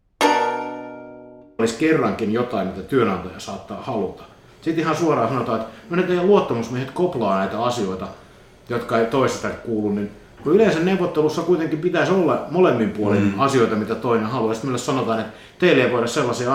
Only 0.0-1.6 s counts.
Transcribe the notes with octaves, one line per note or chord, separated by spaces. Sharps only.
B2 D4 A#4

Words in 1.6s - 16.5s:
olisi kerrankin jotain, mitä työnantaja saattaa haluta. Sitten ihan suoraan sanotaan, että no ne teidän luottamusmiehet koplaa näitä asioita jotka ei toisesta kuulu, niin kun yleensä neuvottelussa kuitenkin pitäisi olla molemmin puolin mm. asioita, mitä toinen haluaa. Sitten meille sanotaan, että teille ei voida sellaisia